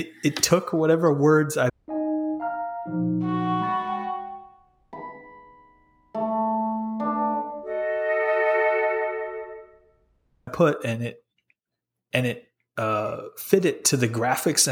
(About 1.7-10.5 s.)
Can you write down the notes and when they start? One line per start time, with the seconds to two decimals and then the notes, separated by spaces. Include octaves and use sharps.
1.88 D#4 D#5 G#5
2.40 F5 A#5 F6
2.86 A#2 F3 D#4
3.24 F#4
3.61 G#3 B5 A6
3.89 G5
4.93 B5
6.14 A3
7.00 D4
7.64 F#4 A4 D#5 D#6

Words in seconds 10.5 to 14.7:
put and it and it uh, fit it to the graphics